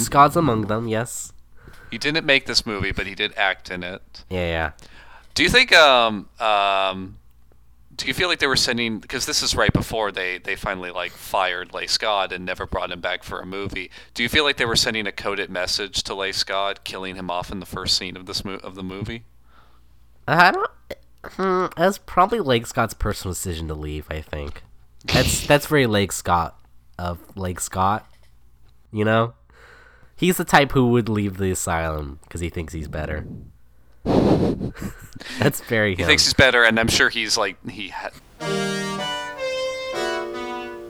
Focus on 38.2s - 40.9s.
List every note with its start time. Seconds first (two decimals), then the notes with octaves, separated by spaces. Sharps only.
38.41 D#3 G3 A#3
38.98 D3 B4 D5 F#5
39.37 C5
39.93 A#2 E4 F#4 G#4
40.32 B3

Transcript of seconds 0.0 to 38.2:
Scott's among them. Yes. He didn't make this movie, but he did act in it. Yeah, yeah. Do you think um um do you feel like they were sending because this is right before they they finally like fired Leigh Scott and never brought him back for a movie? Do you feel like they were sending a coded message to Leigh Scott, killing him off in the first scene of this mo- of the movie? I don't. Hmm, that's probably Leigh Scott's personal decision to leave. I think that's that's very Leigh Scott of Leigh Scott. You know, he's the type who would leave the asylum because he thinks he's better. that's very He thinks he's better, and I'm sure he's like he had